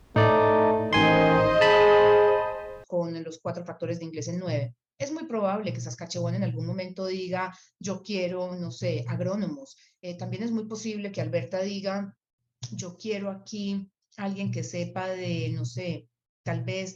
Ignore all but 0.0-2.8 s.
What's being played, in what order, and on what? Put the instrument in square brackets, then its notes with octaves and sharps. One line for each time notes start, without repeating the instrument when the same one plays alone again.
[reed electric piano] A2 [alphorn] A3 [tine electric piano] D#4 D5
[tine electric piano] A1 G#5 C6 [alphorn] D#3 [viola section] C5 D#5
[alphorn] G#4 [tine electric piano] A5 B5